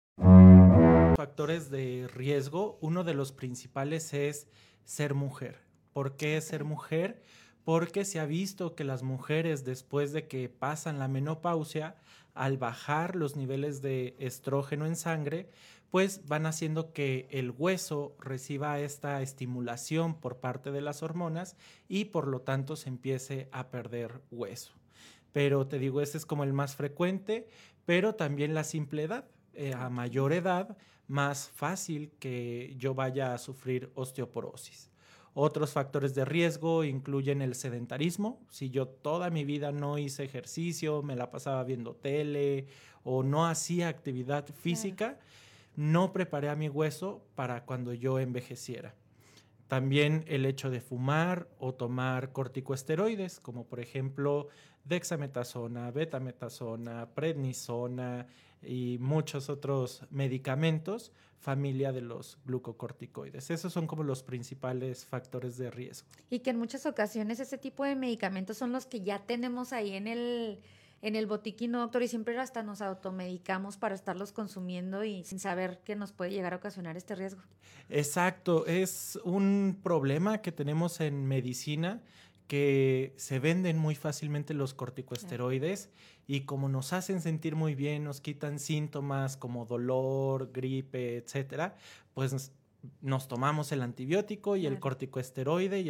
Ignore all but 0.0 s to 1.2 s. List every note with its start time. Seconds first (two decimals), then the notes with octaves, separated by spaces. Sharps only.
0.21 F#2
0.72 E2